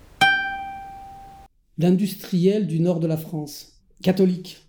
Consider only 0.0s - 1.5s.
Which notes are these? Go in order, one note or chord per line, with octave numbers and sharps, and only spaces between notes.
G5